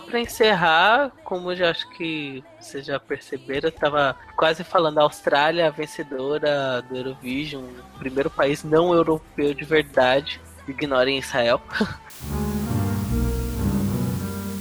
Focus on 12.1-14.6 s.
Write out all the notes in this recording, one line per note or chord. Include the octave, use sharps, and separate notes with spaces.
D2 G#3
D2 G2 A#2 A#3
F1 B1 A#3
G#1 C#2 G2
C#2 F#2 B2
G3 A#3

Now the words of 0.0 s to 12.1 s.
pra encerrar, como já acho que vocês já perceberam, eu tava quase falando a Austrália, a vencedora do Eurovision, o primeiro país não europeu de verdade. Ignorem Israel,